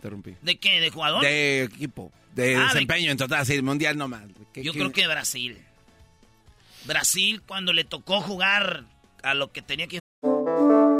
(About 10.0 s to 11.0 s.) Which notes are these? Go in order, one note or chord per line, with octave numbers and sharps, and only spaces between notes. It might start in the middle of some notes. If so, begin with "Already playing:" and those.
D3 C4
E3
D4
A3